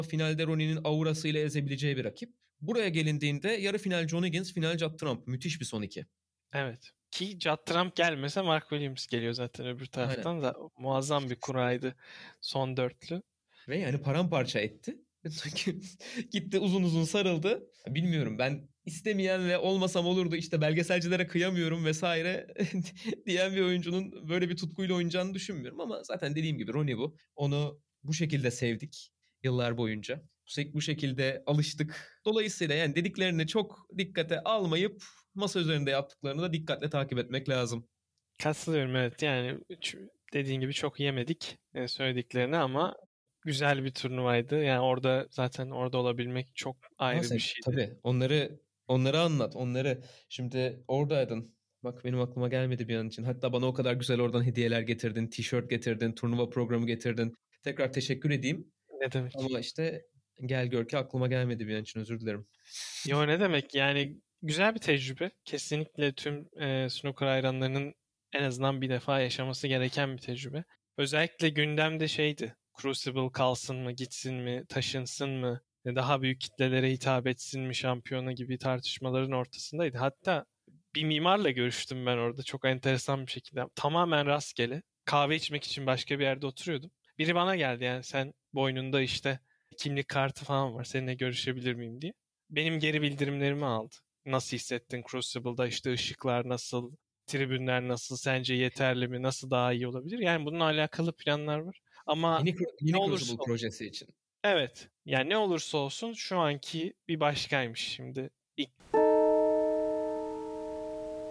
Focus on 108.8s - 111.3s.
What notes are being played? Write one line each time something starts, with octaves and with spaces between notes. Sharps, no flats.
D#4 A4